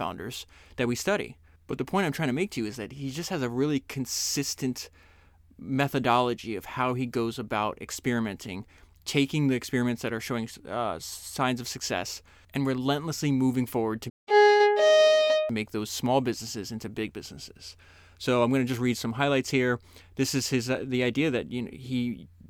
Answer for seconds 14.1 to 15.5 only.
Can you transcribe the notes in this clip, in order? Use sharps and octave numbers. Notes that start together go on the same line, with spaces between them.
G#4
D#5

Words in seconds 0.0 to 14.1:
founders that we study. But the point I'm trying to make to you is that he just has a really consistent methodology of how he goes about experimenting taking the experiments that are showing uh, signs of success and relentlessly moving forward to